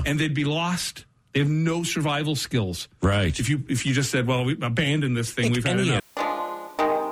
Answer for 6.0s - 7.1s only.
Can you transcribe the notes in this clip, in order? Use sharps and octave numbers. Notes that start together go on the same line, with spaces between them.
F3 G#3 D4
C3 D#3 G#3